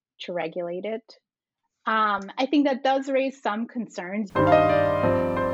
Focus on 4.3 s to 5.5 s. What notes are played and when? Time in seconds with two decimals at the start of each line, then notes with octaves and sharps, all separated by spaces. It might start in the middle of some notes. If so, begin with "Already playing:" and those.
4.35 G2 D#3 G3 D4 C5
4.47 F5
4.52 D#5
4.69 D5
5.03 G2 F3 C4
5.37 C5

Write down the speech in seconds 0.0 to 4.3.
to regulate it. Um, I think that does raise some concerns.